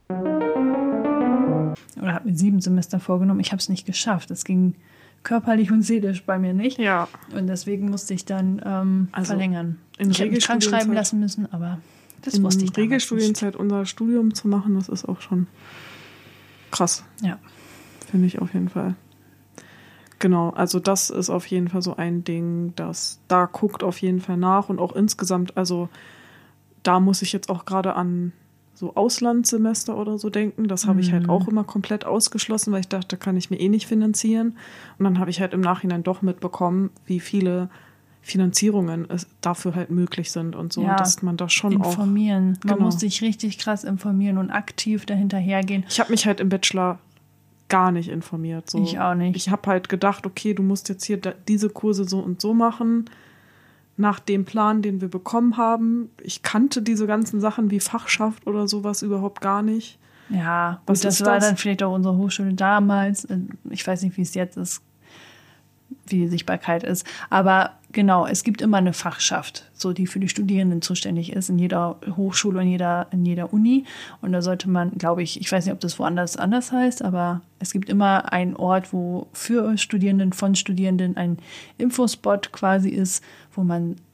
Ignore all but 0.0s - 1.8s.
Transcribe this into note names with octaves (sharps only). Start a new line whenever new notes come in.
F#3
D#4
A#4
C4
C#4
A3
D4
B3
C4
D#3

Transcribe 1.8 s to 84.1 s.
oder habe mir sieben Semester vorgenommen. Ich habe es nicht geschafft. Das ging körperlich und seelisch bei mir nicht. Ja. Und deswegen musste ich dann ähm, also verlängern. In ich hätte mich krank schreiben lassen müssen, aber das wusste ich In Regelstudienzeit unser Studium zu machen, das ist auch schon krass. Ja. Finde ich auf jeden Fall. Genau, also das ist auf jeden Fall so ein Ding, das da guckt auf jeden Fall nach und auch insgesamt, also da muss ich jetzt auch gerade an so Auslandssemester oder so denken. Das habe ich halt mhm. auch immer komplett ausgeschlossen, weil ich dachte, kann ich mir eh nicht finanzieren. Und dann habe ich halt im Nachhinein doch mitbekommen, wie viele Finanzierungen es dafür halt möglich sind und so, ja, dass man da schon informieren. auch informieren. Man genau. muss sich richtig krass informieren und aktiv dahinter hergehen. Ich habe mich halt im Bachelor gar nicht informiert. So. Ich auch nicht. Ich habe halt gedacht, okay, du musst jetzt hier diese Kurse so und so machen, nach dem Plan, den wir bekommen haben. Ich kannte diese ganzen Sachen wie Fachschaft oder sowas überhaupt gar nicht. Ja, was gut, das war das? dann vielleicht auch unsere Hochschule damals. Ich weiß nicht, wie es jetzt ist wie die Sichtbarkeit ist. Aber genau, es gibt immer eine Fachschaft, so die für die Studierenden zuständig ist, in jeder Hochschule und jeder, in jeder Uni. Und da sollte man, glaube ich, ich weiß nicht, ob das woanders anders heißt, aber es gibt immer einen Ort, wo für Studierenden, von Studierenden ein Infospot quasi ist, wo man